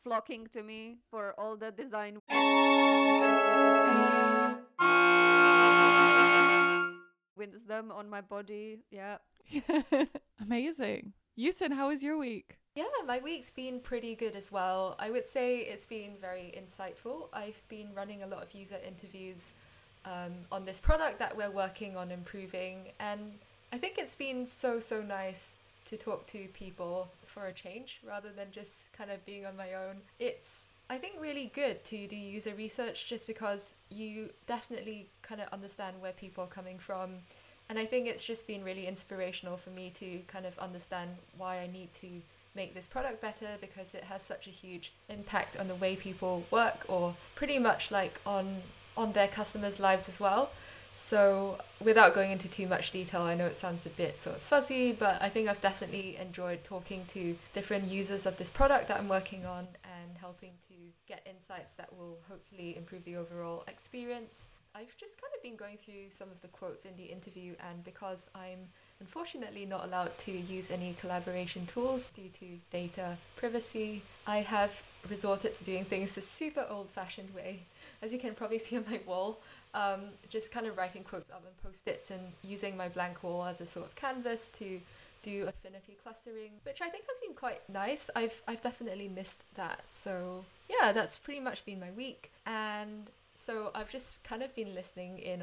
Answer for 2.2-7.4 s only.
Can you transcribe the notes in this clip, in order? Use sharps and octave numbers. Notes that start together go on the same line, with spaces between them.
G#3 C#4 A5 A#5 C#6
A4 C#5 E5 E6
A3 B3
F3 C#6 F6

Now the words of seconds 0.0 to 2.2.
flocking to me for all the design